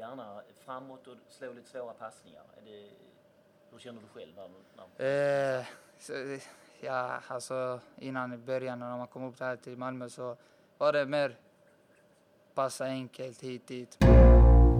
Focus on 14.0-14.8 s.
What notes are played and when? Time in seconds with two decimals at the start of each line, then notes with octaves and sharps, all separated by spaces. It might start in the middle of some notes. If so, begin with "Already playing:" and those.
14.01 A#1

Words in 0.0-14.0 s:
gärna framåt och slå lite svåra passningar. Det, hur känner du själv? När, när, Eh, så, ja, alltså innan i början när man kom upp här till Malmö så var det mer passa enkelt hit dit.